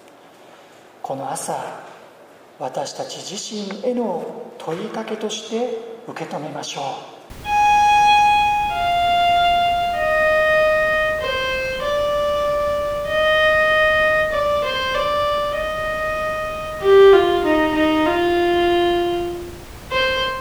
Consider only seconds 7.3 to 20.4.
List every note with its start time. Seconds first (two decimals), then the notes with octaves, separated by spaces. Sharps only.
7.47 G#5
8.73 F5
9.97 D#5
11.21 C5
11.83 D5
13.08 D#5
14.33 D5
14.64 C5
14.95 D5
15.57 D#5
16.82 G4
17.13 F4
17.44 D#4
17.75 D#4
18.06 F4
19.92 C5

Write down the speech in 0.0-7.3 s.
この朝私たち自身への問いかけとして受け止めましょ